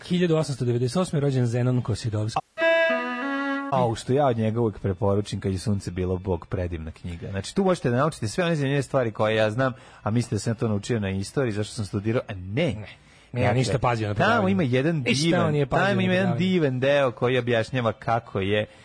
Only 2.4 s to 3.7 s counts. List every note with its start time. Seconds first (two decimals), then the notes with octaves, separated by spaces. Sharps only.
2.59 E4
2.90 B3
3.22 C#4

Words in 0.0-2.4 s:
1898. rođen Zenon Kosidovski.